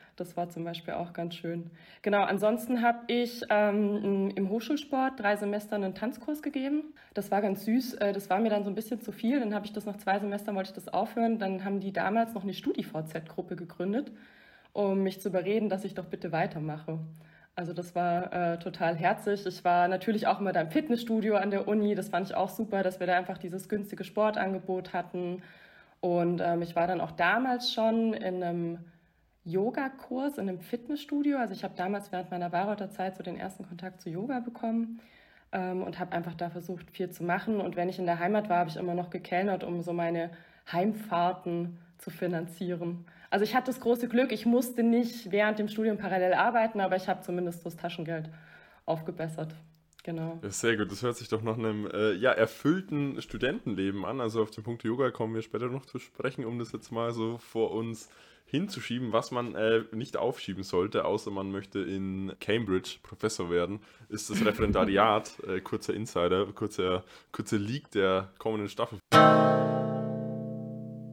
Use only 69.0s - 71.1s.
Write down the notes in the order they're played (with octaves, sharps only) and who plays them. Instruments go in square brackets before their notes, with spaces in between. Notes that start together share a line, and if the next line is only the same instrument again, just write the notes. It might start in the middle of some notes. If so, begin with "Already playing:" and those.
[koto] B2 D#3 A3 C4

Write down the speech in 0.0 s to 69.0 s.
Das war zum Beispiel auch ganz schön. Genau, ansonsten habe ich ähm, im Hochschulsport drei Semester einen Tanzkurs gegeben. Das war ganz süß. Äh, das war mir dann so ein bisschen zu viel. Dann habe ich das nach zwei Semestern, wollte ich das aufhören. Dann haben die damals noch eine StudiVZ-Gruppe gegründet, um mich zu überreden, dass ich doch bitte weitermache. Also das war äh, total herzig. Ich war natürlich auch immer da im Fitnessstudio an der Uni. Das fand ich auch super, dass wir da einfach dieses günstige Sportangebot hatten. Und ähm, ich war dann auch damals schon in einem Yogakurs, in einem Fitnessstudio. Also ich habe damals während meiner Bayreuther Zeit so den ersten Kontakt zu Yoga bekommen ähm, und habe einfach da versucht, viel zu machen. Und wenn ich in der Heimat war, habe ich immer noch gekellnert, um so meine Heimfahrten zu finanzieren. Also ich hatte das große Glück, ich musste nicht während dem Studium parallel arbeiten, aber ich habe zumindest das Taschengeld aufgebessert. Genau. Ja, sehr gut, das hört sich doch nach einem äh, ja, erfüllten Studentenleben an. Also auf den Punkt Yoga kommen wir später noch zu sprechen, um das jetzt mal so vor uns hinzuschieben, was man äh, nicht aufschieben sollte, außer man möchte in Cambridge Professor werden, ist das Referendariat. äh, kurzer Insider, kurzer, kurzer Leak der kommenden Staffel.